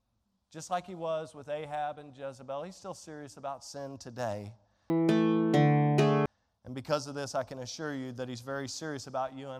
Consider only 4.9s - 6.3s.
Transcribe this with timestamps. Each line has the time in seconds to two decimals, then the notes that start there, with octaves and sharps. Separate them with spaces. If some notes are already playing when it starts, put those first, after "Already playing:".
Already playing: E3
5.09 A3
5.54 D3
5.98 A3 G#4